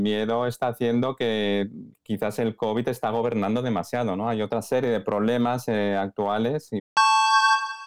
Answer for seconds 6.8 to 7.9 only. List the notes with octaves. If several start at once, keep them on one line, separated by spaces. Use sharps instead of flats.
A5 C#6 G6